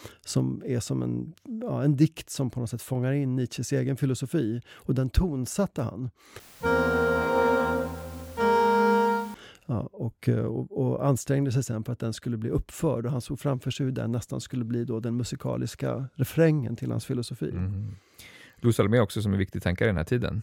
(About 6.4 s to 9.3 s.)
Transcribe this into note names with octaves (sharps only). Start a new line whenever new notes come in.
E2 A#3 C4 A#4
G#3 A#3 A#4